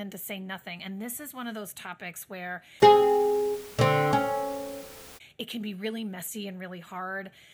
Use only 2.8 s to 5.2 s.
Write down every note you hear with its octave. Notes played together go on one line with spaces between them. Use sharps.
C4 G#4
D3 C4
C#4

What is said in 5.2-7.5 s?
it can be really messy and really hard